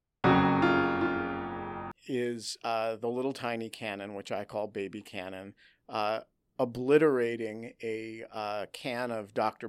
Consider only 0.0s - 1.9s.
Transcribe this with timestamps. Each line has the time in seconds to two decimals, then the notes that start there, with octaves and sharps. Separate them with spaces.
0.24 F#1 F2 C#3 F#3 F#4
0.62 F4
1.01 F4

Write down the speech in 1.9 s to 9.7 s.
is uh, the little tiny cannon, which I call baby cannon, uh, obliterating a uh, can of Dr.